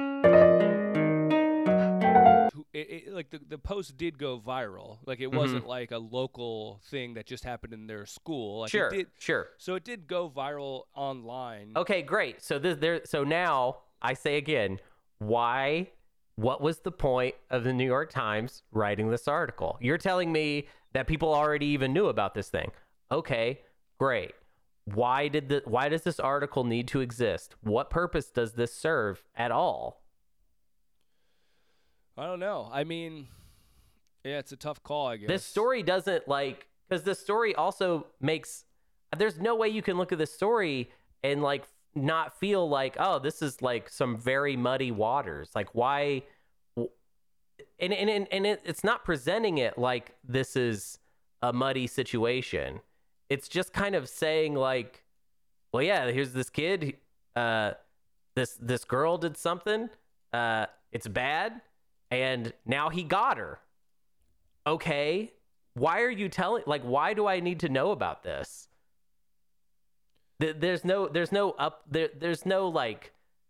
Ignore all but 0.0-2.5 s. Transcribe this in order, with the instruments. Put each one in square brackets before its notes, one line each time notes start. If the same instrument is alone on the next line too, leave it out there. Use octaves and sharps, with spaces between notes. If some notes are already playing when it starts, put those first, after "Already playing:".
Already playing: [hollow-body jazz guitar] C#4
[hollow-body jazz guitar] F3 [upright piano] D5
[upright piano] D#5
D5
[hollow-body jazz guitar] G#3
D#3
D#4
[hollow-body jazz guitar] F#3 [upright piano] D#5
[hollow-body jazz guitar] A3 [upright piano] G5
[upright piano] F#5
F5